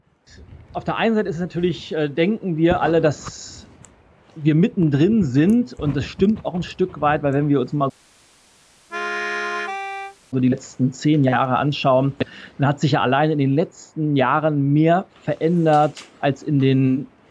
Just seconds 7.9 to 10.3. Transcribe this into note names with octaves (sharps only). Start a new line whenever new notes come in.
G#3 F4
G4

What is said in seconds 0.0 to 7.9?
Auf der einen Seite ist natürlich, äh, denken wir alle, dass wir mittendrin sind und das stimmt auch ein Stück weit, weil wenn wir uns mal